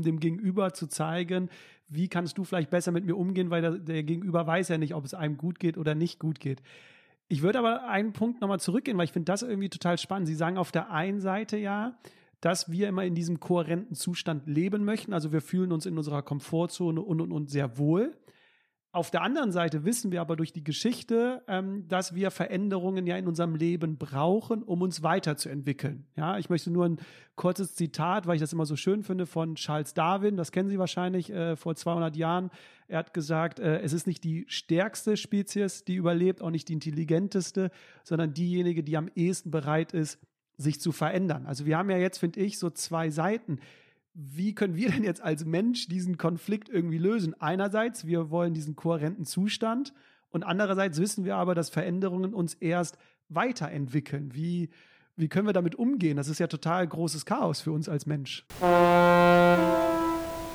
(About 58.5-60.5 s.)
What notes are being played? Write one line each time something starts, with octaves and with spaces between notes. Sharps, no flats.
F3
E4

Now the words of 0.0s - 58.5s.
dem Gegenüber zu zeigen, wie kannst du vielleicht besser mit mir umgehen, weil der, der Gegenüber weiß ja nicht, ob es einem gut geht oder nicht gut geht. Ich würde aber einen Punkt nochmal zurückgehen, weil ich finde das irgendwie total spannend. Sie sagen auf der einen Seite ja, dass wir immer in diesem kohärenten Zustand leben möchten. Also wir fühlen uns in unserer Komfortzone und und und sehr wohl. Auf der anderen Seite wissen wir aber durch die Geschichte, ähm, dass wir Veränderungen ja in unserem Leben brauchen, um uns weiterzuentwickeln. Ja, ich möchte nur ein kurzes Zitat, weil ich das immer so schön finde, von Charles Darwin. Das kennen Sie wahrscheinlich äh, vor 200 Jahren. Er hat gesagt, äh, es ist nicht die stärkste Spezies, die überlebt, auch nicht die intelligenteste, sondern diejenige, die am ehesten bereit ist, sich zu verändern. Also wir haben ja jetzt, finde ich, so zwei Seiten wie können wir denn jetzt als Mensch diesen Konflikt irgendwie lösen? Einerseits, wir wollen diesen kohärenten Zustand und andererseits wissen wir aber, dass Veränderungen uns erst weiterentwickeln. Wie, wie können wir damit umgehen? Das ist ja total großes Chaos für uns als Mensch.